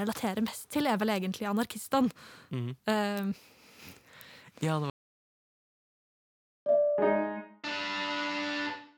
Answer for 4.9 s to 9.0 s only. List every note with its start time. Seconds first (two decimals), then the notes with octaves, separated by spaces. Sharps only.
6.66 D5 E5
6.98 G#3 D#4
7.64 D4 B4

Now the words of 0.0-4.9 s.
relaterer mest til, er vel egentlig anarkistene. Mm. Eh, Ja, det